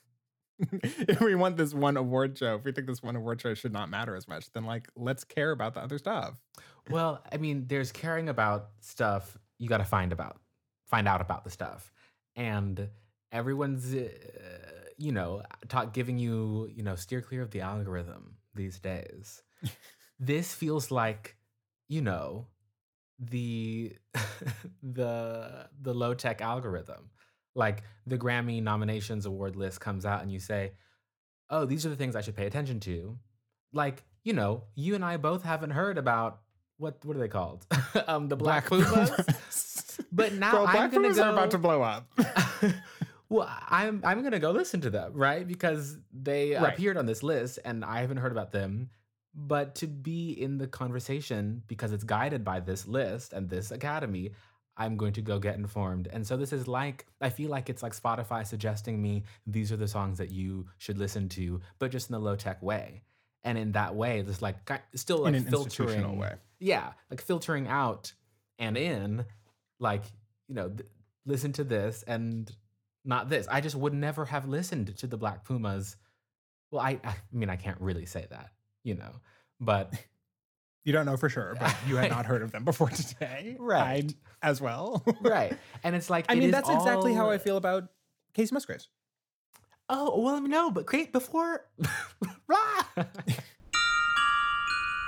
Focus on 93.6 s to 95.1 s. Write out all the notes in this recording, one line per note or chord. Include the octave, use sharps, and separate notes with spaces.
D#6 F6 A#6 D7 F7
D6 G#6 F7 F#7
F#6 D#7